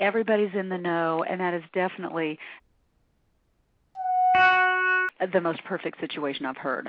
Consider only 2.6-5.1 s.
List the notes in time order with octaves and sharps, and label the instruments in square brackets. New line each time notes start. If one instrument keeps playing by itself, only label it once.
[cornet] F#5
[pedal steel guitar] F#4